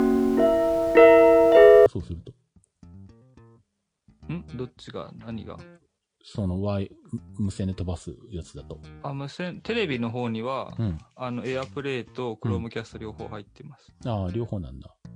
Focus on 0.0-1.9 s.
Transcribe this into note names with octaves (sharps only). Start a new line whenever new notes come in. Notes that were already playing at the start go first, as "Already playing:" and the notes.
Already playing: A#3 C#4 F#4
E4 A#4 E5
E4 A#4 E5
G#4 B4 E5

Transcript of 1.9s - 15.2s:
そうすると。ん？どっちが何が？その Y、無線で飛ばすやつだと。あ、無線、テレビの方には、うん。あの、AirPlay と Chromecast 両方入ってます。ああ、両方なんだ。